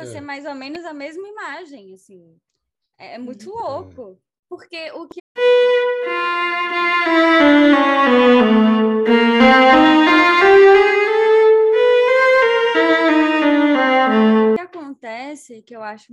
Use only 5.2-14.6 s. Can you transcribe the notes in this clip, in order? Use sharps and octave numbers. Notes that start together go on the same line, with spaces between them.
B4
F4
F4
E4
D4
C#4
B3
A3
A#3
C4
D#4
F4
G4
G#4
A4
B4
C5
A#4
E4
D#4
D4
C4
A3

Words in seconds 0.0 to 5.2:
é. a ser mais ou menos a mesma imagem, assim. É, é muito uhum. louco. Porque o que